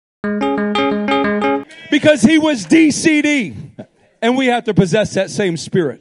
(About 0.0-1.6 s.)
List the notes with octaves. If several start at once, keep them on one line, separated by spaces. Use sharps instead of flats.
G#3
C#4 G#4
G#3
C#4 G#4
G#3
C#4 G#4
G#3
C#4 G#4